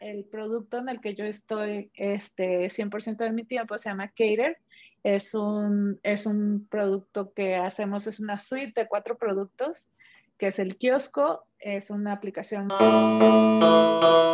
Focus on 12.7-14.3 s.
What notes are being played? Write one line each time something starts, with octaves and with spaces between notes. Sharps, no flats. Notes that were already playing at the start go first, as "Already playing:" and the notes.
Already playing: G3
A2
A2
E3
E3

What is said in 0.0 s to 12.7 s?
el producto en el que yo estoy este, 100% de mi tiempo se llama Cater. Es un, es un producto que hacemos, es una suite de cuatro productos, que es el kiosco, es una aplicación